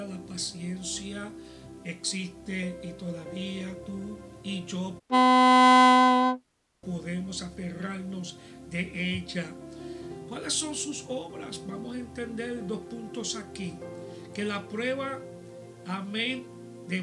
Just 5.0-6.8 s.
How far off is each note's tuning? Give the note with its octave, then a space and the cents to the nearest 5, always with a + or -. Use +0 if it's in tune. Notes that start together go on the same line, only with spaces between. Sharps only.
B3 +45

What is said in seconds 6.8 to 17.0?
podemos aferrarnos de ella. ¿Cuáles son sus obras? Vamos a entender dos puntos aquí. Que la prueba, amén, de